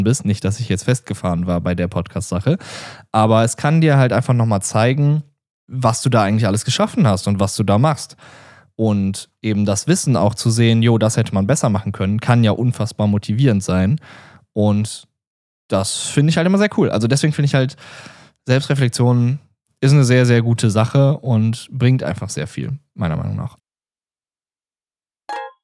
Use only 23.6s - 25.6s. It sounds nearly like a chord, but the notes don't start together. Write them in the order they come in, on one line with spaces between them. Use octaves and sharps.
G#5 A#4 C5